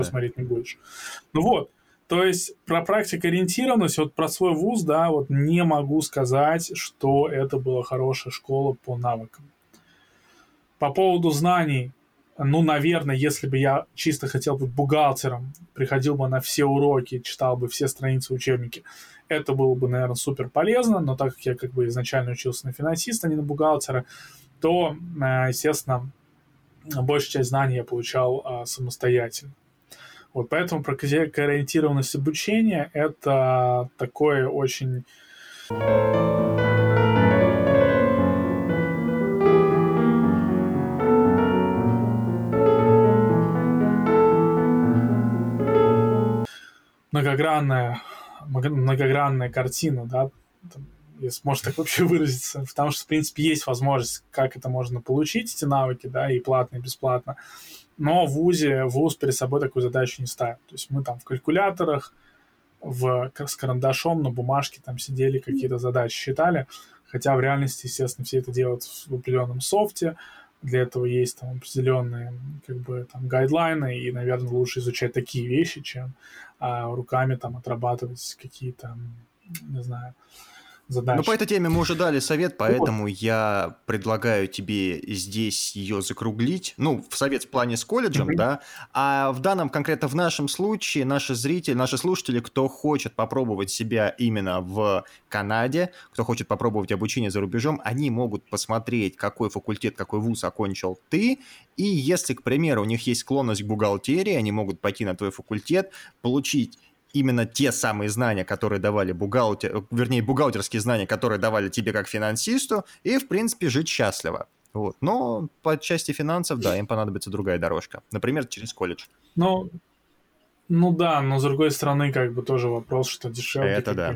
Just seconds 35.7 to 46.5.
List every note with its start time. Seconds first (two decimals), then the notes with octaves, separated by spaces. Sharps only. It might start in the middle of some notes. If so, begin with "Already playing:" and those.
Already playing: A2 A#4
35.81 C#5
35.88 A3 C5
36.13 E3 D5
36.38 A2
36.58 B4
36.64 A2
36.77 B4
36.90 A3
36.97 A#4
37.16 F#2 B4
37.31 C#5
37.41 F3 D5
37.67 C#3 C#5
37.74 C5
37.81 B4
37.89 A#3 C5
38.18 F#2
38.43 F3
38.69 E3 B4
38.95 A#3
39.08 B4
39.21 G3
39.41 G4
39.46 E3 G#4
39.71 E3
39.97 A#3
40.23 F#2
40.48 F#3
40.74 C#3
40.99 B3 A4
41.25 F#2
41.38 A#4
41.51 F#3
41.76 A#2
42.01 G#3
42.27 F3
42.52 C#4 A4
42.66 G#4
42.78 A#2 A4
43.04 G#3
43.29 E3
43.55 B3
43.80 G#3
44.06 E4 A4
44.32 E3
44.57 B3
44.83 A#2
45.08 G#3
45.34 F3
45.59 C#4 G#4
45.67 A4
45.75 G#4
45.85 A#2
46.10 G#3